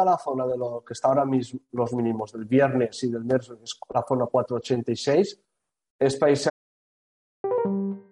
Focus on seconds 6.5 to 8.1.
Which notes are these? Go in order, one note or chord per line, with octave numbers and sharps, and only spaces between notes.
G4
B4
A#4
G3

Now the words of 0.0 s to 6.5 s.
la zona de lo que está ahora mismo, los mínimos del viernes y del miércoles, la zona 486, es para irse